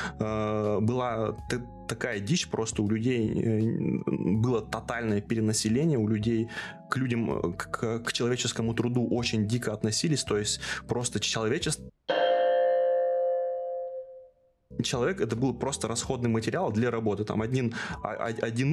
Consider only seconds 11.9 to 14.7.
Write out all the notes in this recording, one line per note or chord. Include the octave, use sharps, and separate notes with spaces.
C5 D5 F5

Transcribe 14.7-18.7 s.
человек это был просто расходный материал для работы. Там один, а, а, один